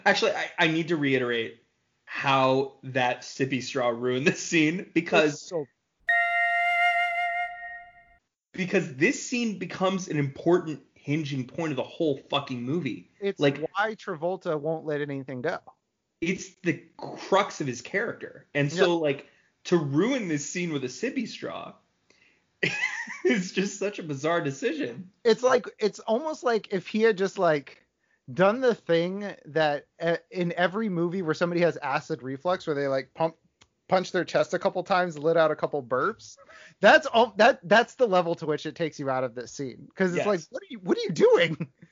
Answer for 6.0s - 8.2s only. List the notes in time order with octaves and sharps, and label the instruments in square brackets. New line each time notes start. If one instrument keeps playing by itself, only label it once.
[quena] F5 [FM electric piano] A#6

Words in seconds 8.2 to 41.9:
because this scene becomes an important hinging point of the whole fucking movie. it's like why Travolta won't let anything go. it's the crux of his character. And so like to ruin this scene with a sippy straw is just such a bizarre decision. it's like it's almost like if he had just like done the thing that in every movie where somebody has acid reflux where they like pump punch their chest a couple times let out a couple burps that's all that that's the level to which it takes you out of this scene because it's Yes. like what are you what are you doing